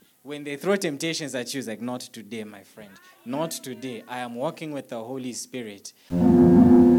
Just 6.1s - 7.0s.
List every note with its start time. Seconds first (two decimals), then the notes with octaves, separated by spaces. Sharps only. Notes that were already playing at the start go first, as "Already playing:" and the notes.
Already playing: F2
6.21 F3 B3
6.38 F2
6.56 F3 B3